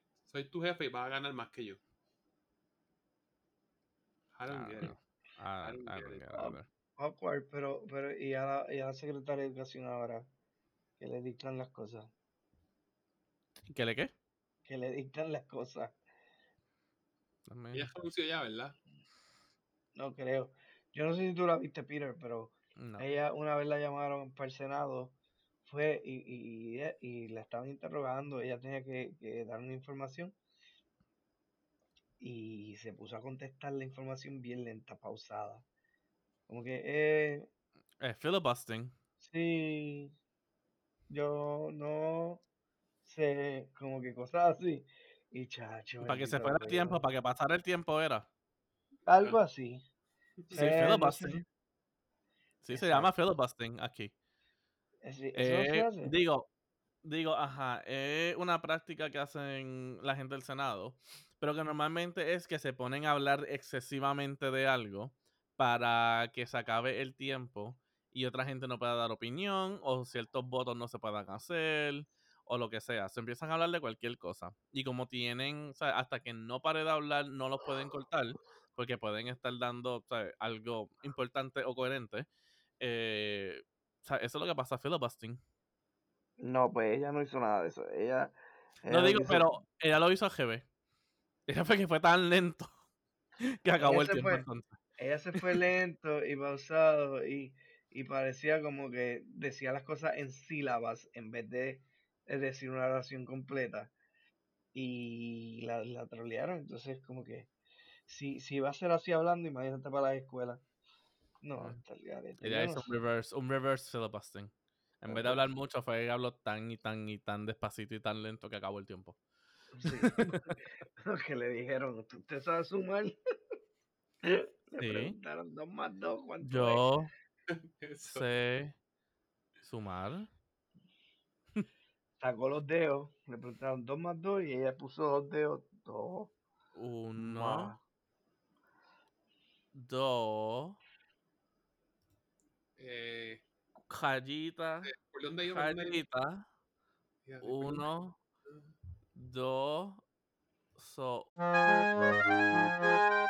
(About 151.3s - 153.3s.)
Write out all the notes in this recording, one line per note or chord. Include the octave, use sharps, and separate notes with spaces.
F3
G#5
G#3
G#2 C#5
D#5
F5
G#2
G5
G#5
F3
G#3 G#5
G5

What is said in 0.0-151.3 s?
soy tu jefe y vas a ganar más que yo. I don't Ah, get it. no. Ah, I don't I get don't it. get it either. Awkward, pero, pero y a la, y a la secretaria de educación ahora, que le dictan las cosas, ¿Qué le qué? que le dictan las cosas, Dame- Ella renunció ya, ¿verdad? No creo. Yo no sé si tú la viste, Peter, pero No. ella una vez la llamaron para el Senado, fue y, y, y, la estaban interrogando, ella tenía que, que dar una información y se puso a contestar la información bien lenta, pausada. Como que, eh, Eh, filibustering. Sí, yo no sé, como que cosas así. Y chacho, Para que se fuera el tiempo, para que pasara el tiempo era. Algo así. Sí, Eh, filibustering. Sí, se llama filibustering aquí. Eh, sí, Eh, digo, digo, ajá, es una práctica que hacen la gente del Senado, pero que normalmente es que se ponen a hablar excesivamente de algo para que se acabe el tiempo y otra gente no pueda dar opinión o ciertos votos no se puedan hacer o lo que sea. Se empiezan a hablar de cualquier cosa. Y como tienen, o sea, hasta que no pare de hablar, no los pueden cortar porque pueden estar dando o sea, algo importante o coherente. Eh, o sea, eso es lo que pasa filibustering. No, pues ella no hizo nada de eso. Ella. No digo, hizo- pero ella lo hizo a GB. Ella fue que fue tan lento que acabó el tiempo fue- entonces. Ella se fue lento y pausado y, y parecía como que decía las cosas en sílabas en vez de, de decir una oración completa. Y la, la trolearon. Entonces, como que si, si va a ser así hablando, imagínate para la escuela. No, está el garete. Ella hizo no un reverse, un reverse filibustering. En vez de hablar mucho, fue que habló tan y tan y tan despacito y tan lento que acabó el tiempo. Sí. Lo que le dijeron, ¿usted usted sabe sumar? Le Sí. preguntaron dos más dos, ¿cuánto es? Yo Eso. sé sumar. Sacó los dedos, le preguntaron dos más dos y ella puso dos dedos, dos Uno, más. Dos, Eh, rayita, ¿Por dónde iba? ¿Por uno, dos, so